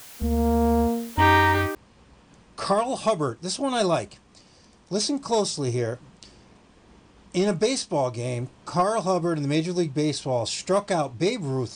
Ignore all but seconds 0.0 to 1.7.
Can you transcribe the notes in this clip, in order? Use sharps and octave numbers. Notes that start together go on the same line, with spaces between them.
D2 A#3
F#2 D#4 G4 A#5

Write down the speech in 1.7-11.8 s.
Carl Hubbard, this one I like. Listen closely here. In a baseball game, Carl Hubbard in the Major League Baseball struck out Babe Ruth,